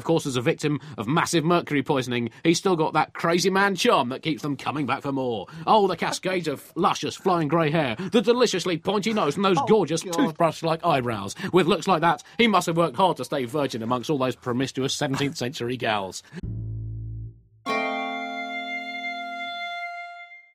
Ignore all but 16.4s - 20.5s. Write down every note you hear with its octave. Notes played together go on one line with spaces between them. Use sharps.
A1
A3 C4 D#5 F5 G5 C#6 C7